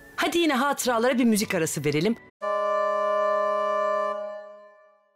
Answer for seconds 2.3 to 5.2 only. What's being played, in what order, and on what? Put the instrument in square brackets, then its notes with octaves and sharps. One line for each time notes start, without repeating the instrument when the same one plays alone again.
[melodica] G#3 D5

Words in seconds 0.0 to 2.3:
Hadi yine hatıralara bir müzik arası verelim.